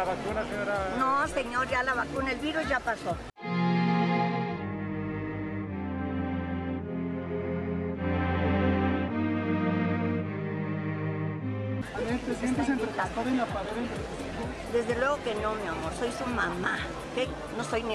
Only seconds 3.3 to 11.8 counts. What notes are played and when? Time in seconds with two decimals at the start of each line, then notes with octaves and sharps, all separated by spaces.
3.41 C3 F3 A#3 F4 G#4
4.56 G#1 G2 D#3
5.69 F2 D3 G3 C4
6.83 F2 C3 F3 G#3
7.97 F2 D3 G3 C4
9.11 G2 F3 A#3 D#4
10.26 G#2 D#3 G3
11.40 G#2 G3 C4